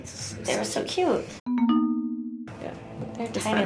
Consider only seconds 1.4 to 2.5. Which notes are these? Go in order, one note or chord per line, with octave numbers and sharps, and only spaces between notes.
B3
A#3
D#4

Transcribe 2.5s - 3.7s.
yeah. they're Just tiny fun.